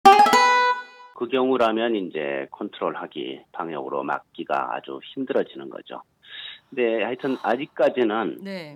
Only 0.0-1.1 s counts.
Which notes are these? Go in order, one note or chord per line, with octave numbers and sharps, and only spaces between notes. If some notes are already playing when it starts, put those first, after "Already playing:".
G4
G#4
G#5
E5
B4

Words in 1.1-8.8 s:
그 경우라면 이제 컨트롤하기 방역으로 막기가 아주 힘들어지는 거죠. 근데 하여튼 아직까지는 네.